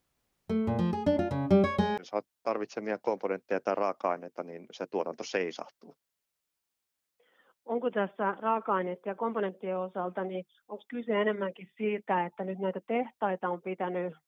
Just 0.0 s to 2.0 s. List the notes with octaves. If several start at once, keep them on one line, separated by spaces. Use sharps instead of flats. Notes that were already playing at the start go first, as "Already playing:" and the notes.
A3
A#2
F3
G#4
D4
F4
C#3
G3
C#5
G#3